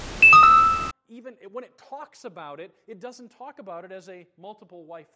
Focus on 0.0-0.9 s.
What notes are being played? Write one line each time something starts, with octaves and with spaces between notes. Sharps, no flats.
E7
D#6
E6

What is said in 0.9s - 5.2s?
even, when it talks about it, it doesn't talk about it as a multiple wife